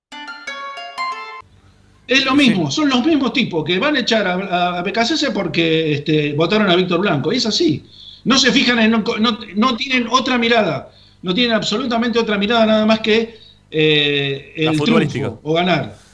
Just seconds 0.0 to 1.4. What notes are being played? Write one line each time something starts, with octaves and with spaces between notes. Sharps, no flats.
D4
F6
C#5
F5
C6
A4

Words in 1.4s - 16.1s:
Es lo mismo, son los mismos tipos que van a echar a, a, porque este, votaron a Víctor Blanco. Y es así. No se fijan en. No, no, no tienen otra mirada. No tienen absolutamente otra mirada nada más que eh, el triunfo o ganar.